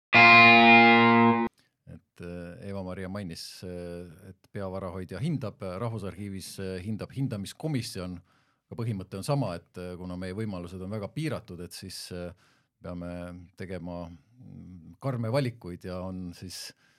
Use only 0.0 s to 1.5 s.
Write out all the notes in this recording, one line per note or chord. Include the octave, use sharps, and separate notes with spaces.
A#2 F4